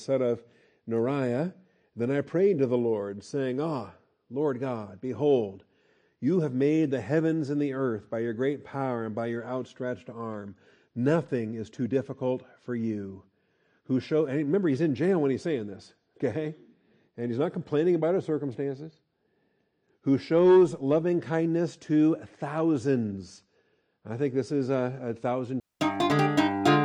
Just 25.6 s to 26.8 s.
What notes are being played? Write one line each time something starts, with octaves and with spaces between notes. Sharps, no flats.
G2 D#4
F4
D3 G#3
G4
G2 D#4
D3 G#3 F4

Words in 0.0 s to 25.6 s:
son of Neriah, then I prayed to the Lord, saying, Ah, Lord God, behold, you have made the heavens and the earth by your great power and by your outstretched arm. Nothing is too difficult for you. Who show, and remember, he's in jail when he's saying this, okay? and he's not complaining about his circumstances, who shows loving kindness to thousands. I think this is a, a thousand